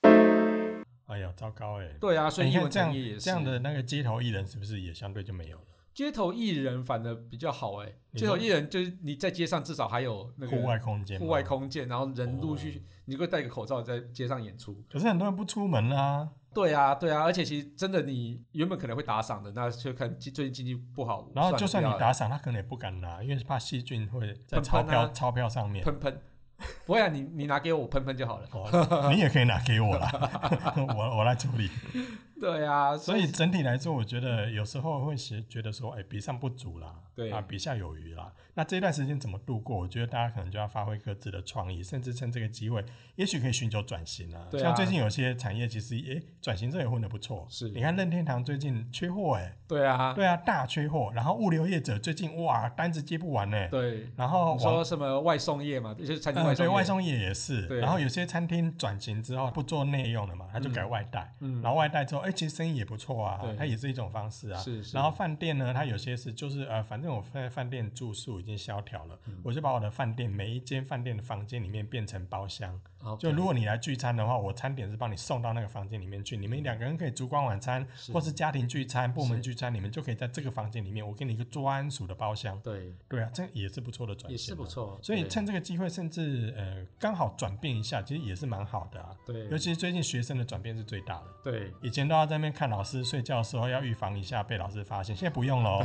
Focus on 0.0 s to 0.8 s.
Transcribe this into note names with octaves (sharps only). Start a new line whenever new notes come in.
F#3 A3 D#4 C5 E5